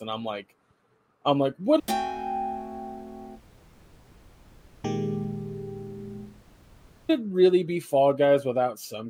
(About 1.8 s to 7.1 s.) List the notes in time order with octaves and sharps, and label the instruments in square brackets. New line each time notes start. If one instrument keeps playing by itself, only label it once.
[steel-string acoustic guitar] A3 C4 F#4 G5 G#5
[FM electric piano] A#2 D#3 G#3 G4